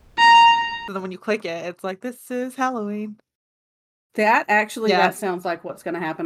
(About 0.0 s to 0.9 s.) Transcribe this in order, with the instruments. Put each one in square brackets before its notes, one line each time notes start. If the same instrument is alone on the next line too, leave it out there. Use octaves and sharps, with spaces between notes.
[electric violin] A#5